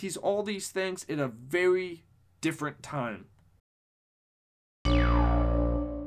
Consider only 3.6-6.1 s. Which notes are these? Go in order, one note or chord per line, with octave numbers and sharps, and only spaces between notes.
A#1 D4 C#5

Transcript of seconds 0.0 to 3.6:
he's all these things in a very different time.